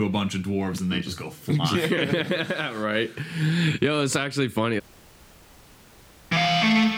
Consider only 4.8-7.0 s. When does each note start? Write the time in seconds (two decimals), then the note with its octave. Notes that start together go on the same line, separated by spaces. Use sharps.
6.32 E3 F5
6.62 A3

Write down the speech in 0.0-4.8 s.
a bunch of dwarves and they just go flying right? Yo, it's actually funny.